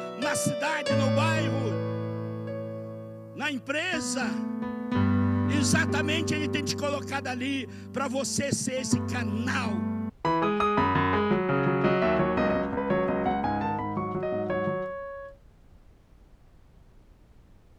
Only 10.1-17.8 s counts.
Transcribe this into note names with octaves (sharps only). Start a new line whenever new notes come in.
E3 B5
G#3 D#6
G#3 D#6
F#2 B5
F#2
G#3
F#3
C#3
F#3
F#3 D#5
D#2 E5
F#3 C#5
C#2 D#5
D#5
C#2
C#2 B4
F#3 C#5
C#2 D#5
C#2 F#5
G#2 G#5
D#3 A5
G#2 B5
F#3 C#6
F#3
D#5
G#2
F#3 C#5
F#3